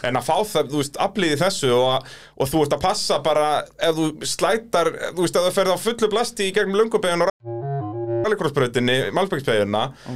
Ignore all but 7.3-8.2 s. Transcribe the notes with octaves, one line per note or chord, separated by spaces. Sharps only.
A#2
C#3
G#2
A#2
A#2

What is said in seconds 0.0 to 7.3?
en að fá það, þú veist, aflýði þessu og, og þú ert að passa bara ef þú slætar, þú veist, ef þú ferð á fullu blasti í gegnum lungubegin og